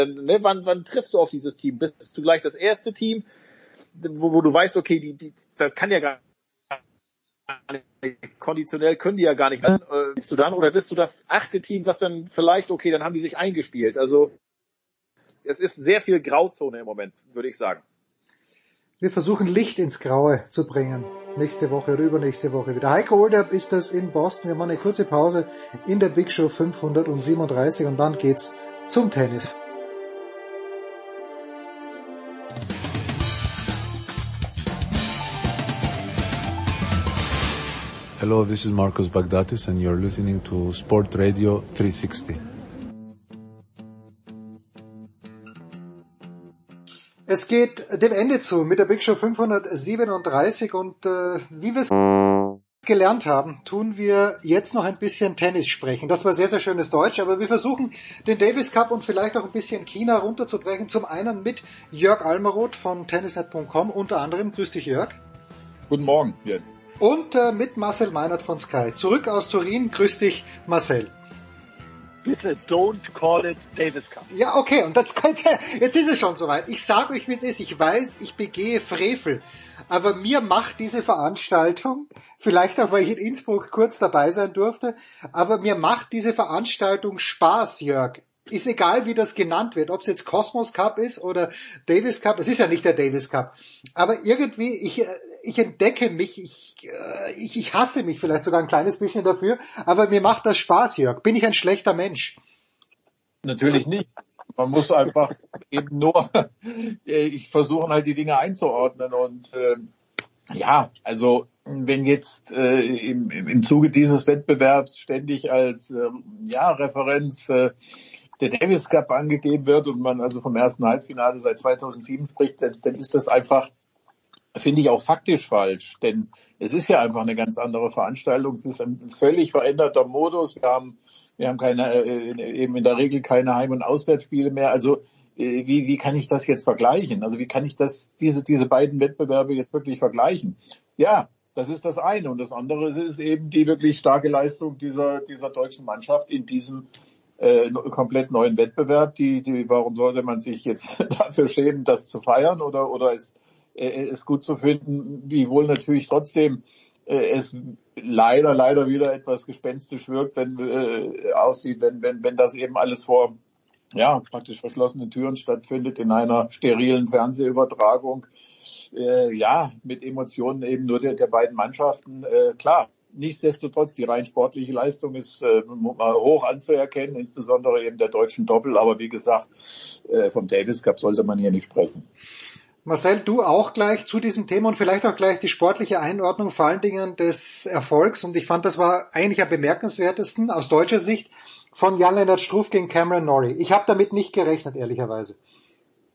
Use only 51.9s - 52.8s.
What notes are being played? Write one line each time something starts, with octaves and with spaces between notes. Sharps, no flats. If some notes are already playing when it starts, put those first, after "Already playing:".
Already playing: G2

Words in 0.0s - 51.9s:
Dann, ne, wann, wann triffst du auf dieses Team? Bist du gleich das erste Team, wo, wo du weißt, okay, die, die, das kann ja gar nicht, konditionell können die ja gar nicht. Äh, bist du dann oder bist du das achte Team, das dann vielleicht, okay, dann haben die sich eingespielt. Also es ist sehr viel Grauzone im Moment, würde ich sagen. Wir versuchen Licht ins Graue zu bringen. Nächste Woche oder übernächste Woche wieder. Heiko Olderb ist das in Boston. Wir machen eine kurze Pause in der Big Show 537 und dann geht's zum Tennis. Hello, this is Marcos Bagdatis and you're listening to Sport Radio 360. Es geht dem Ende zu mit der Big Show 537 und äh, wie wir es